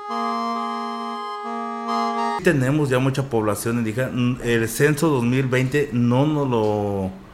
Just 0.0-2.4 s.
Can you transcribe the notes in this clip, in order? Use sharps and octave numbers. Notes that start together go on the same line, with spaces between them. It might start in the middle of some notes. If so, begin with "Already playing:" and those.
Already playing: G#4
A#3 C6
G#4
G#4
A#3
G#4 C6
A#5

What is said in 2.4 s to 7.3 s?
tenemos ya mucha población indígena. El censo 2020 no nos lo